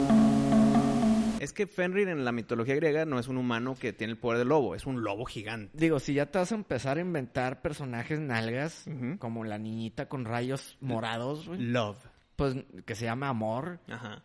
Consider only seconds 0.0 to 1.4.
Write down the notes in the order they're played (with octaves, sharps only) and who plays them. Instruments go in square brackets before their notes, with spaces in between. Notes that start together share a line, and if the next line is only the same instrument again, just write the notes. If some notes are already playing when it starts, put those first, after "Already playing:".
Already playing: [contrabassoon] C#3
[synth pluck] A3
A3
A#3
A3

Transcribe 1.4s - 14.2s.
Es que Fenrir en la mitología griega no es un humano que tiene el poder del lobo, es un lobo gigante. Digo, si ya te vas a empezar a inventar personajes nalgas, como la niñita con rayos morados, güey, Love. pues que se llama Amor, Ajá.